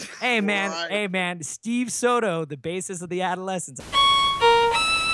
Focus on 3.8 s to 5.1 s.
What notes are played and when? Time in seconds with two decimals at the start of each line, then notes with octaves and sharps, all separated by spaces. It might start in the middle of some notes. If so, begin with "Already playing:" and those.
3.92 C#6
4.40 A#4
4.72 E6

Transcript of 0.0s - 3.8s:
hey man, Right. hey man, Steve Soto, the bassist of the Adolescents.